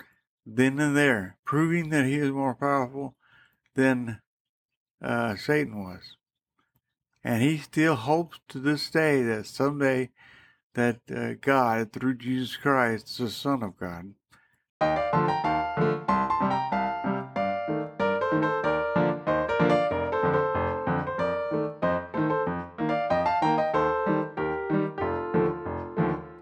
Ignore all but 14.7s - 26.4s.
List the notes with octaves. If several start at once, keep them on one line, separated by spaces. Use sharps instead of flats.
D#2 D#5 G5
D5 F5
D3 F3 A3 A5 C6
G5 A#5
D#2 F5 A5
D3 F3 A3
C2 A5 C6
A5 C6
C3 G3
G5 A#5
C2 F5 A5
C3 G3
G2 D5 F5
D#3 A3
G2 A#4 D5
A4 C5
D#3 A3
A4 C5
D#2 A#4 D5
D3 F3 A#3 D4
D#2 C5 D#5
A#4 D5
D3 F3 A#3 D4
D5 F5
F1 A#4 D5
A4 C5
F2 D3
A4 C5
F1
F2 D3
C5
F2 A#4 D5
D#3 A3
F2 C5 D#5
D#3 A3 A4 C5
A4 C5
F2
D#3 A#3
D5 F5
F2 D#5 G5
F5 A5
D#3 A#3 G5 A#5
D#5 G5
D#2 A4 C5
D#3 G3
D#2 G4 A#4
D#3 G3
G4
F1 F4 A4
D#2 D3 F3 A3
F1
D#2 D3 F3 A3